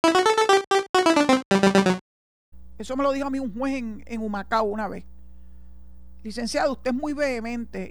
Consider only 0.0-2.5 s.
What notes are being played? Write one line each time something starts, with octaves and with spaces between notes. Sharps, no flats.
E4
F#4
A4
A4
G4
G4
F#4
E4
D4
C4
G3
G3
G3
F#3